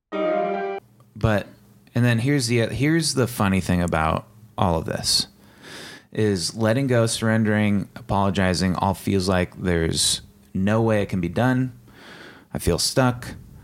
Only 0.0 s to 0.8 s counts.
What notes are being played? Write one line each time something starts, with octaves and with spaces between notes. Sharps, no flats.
G3 D#4 D#5
F3
G3 F4 F5
G3
G4 G5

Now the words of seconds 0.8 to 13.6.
but and then here's the here's the funny thing about all of this is letting go, surrendering, apologizing. All feels like there's no way it can be done. I feel stuck.